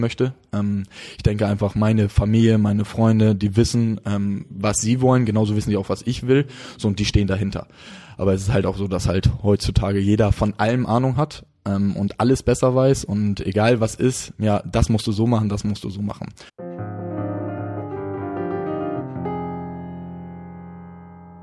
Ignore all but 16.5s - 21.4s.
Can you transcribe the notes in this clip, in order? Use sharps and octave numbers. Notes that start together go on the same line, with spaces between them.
F3 C4
G#2
F3
D#4
G#2 D4
F3
F4
G#2
D3 G#4
G2 G4
G4
G2 F4
F4
F3 G4
G4
D3
D#4
G2 F4
C3
F2
G#4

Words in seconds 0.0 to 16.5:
möchte. Ähm, ich denke einfach, meine Familie, meine Freunde, die wissen, ähm, was sie wollen, genauso wissen die auch, was ich will. So, und die stehen dahinter. Aber es ist halt auch so, dass halt heutzutage jeder von allem Ahnung hat ähm, und alles besser weiß und egal was ist, ja, das musst du so machen, das musst du so machen.